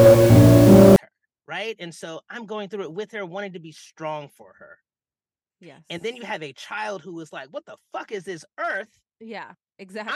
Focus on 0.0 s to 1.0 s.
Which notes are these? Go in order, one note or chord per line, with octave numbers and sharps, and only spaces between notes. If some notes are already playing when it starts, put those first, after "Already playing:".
Already playing: A#2 C#5
A#1
G3